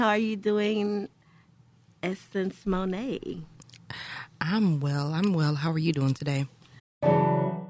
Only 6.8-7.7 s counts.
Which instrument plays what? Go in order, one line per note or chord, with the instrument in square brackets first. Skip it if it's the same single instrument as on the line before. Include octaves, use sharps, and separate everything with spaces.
[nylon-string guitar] C#3 E3 F#3 [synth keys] D5 A5